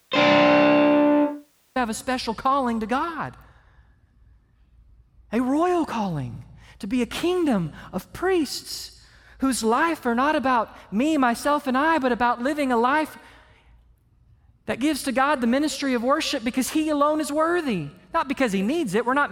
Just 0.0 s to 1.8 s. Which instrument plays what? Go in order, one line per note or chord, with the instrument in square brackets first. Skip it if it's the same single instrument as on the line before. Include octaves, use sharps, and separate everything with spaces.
[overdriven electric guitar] D4 C5